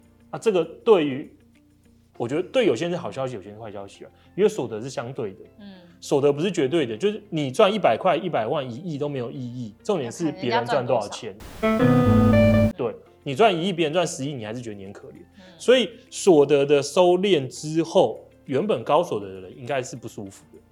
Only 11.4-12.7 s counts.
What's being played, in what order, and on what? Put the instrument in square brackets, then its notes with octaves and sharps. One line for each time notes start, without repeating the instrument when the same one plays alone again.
[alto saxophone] A3
[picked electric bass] B2 D#3 C4 [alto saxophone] B3
[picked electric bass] F#1 G#2 A3
[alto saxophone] D5
D5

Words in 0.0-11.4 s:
啊，这个对于我觉得对有些人是好消息，有些人是坏消息啊，因为所得是相对的。嗯，所得不是绝对的，就是你赚一百块、一百万、一亿都没有意义，重点是别人赚多少钱。